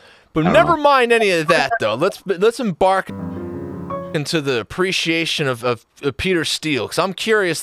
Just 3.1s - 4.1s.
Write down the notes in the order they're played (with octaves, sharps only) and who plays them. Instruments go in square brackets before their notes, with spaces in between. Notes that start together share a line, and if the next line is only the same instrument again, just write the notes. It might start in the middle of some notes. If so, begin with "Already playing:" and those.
Already playing: [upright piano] G2
F2
F3
C#3
F3
C#5 C#6